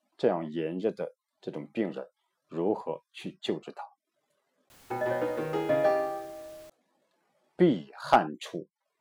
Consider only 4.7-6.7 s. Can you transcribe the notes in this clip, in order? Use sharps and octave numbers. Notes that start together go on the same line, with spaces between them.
B2 G5
B2 D#5
C#5
D#4 B4
D#3 G4
E4 G#4
C#3 D#5
G4 D#5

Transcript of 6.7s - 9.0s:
必汗出，